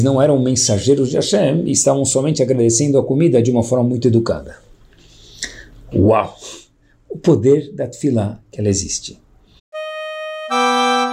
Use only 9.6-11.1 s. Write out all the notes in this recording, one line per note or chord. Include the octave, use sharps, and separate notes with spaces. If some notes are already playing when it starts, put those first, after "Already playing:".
D#5
B3 G5 D6 E6 G6